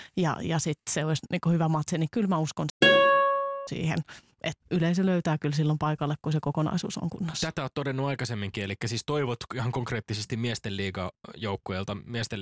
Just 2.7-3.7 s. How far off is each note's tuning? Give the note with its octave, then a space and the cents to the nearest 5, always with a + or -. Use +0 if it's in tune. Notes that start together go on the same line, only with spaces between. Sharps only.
C#5 +0